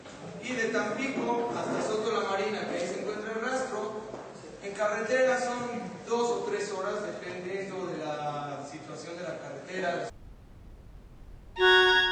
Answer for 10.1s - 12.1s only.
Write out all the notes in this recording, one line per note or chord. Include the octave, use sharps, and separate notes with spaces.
F#4 A#5 G#6